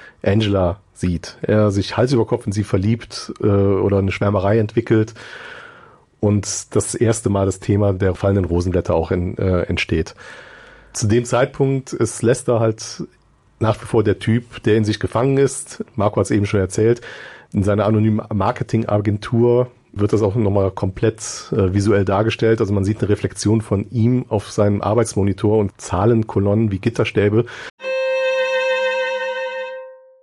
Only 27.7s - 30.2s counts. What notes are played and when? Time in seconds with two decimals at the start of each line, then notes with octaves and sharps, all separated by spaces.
27.82 C5 A#5